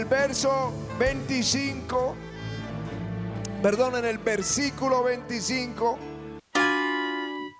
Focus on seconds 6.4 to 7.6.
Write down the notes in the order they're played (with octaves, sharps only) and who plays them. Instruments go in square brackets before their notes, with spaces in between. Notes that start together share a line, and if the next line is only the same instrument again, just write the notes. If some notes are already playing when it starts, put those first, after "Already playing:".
[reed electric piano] D4 F#4 [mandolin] F4 [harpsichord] D5 G#5 [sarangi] B5